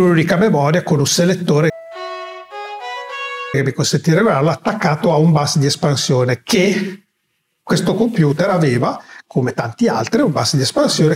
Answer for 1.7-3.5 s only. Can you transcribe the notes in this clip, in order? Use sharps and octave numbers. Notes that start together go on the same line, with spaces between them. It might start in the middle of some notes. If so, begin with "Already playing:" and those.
Already playing: E5
F#4
G#4 C#5
G#5
B4 F#5
C#5
B4 C#5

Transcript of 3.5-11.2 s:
che mi di regolarlo attaccato a un bus di espansione che questo computer aveva come tanti altri un bus di espansione